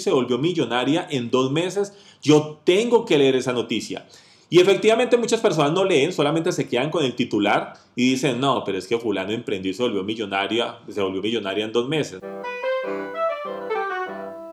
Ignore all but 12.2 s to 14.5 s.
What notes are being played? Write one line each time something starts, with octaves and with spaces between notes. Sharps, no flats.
G2 E3 G3
B4
C5
G2 E3 G3 B4
B4
E5
D5
G2 E3 G3 C5
B4
A4
G4
F#4
G2 E3 G3 E4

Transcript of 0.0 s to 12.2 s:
se volvió millonaria en dos meses? Yo tengo que leer esa noticia. Y efectivamente muchas personas no leen, solamente se quedan con el titular y dicen, no, pero es que fulano emprendió y se volvió millonaria, se volvió millonaria en dos meses.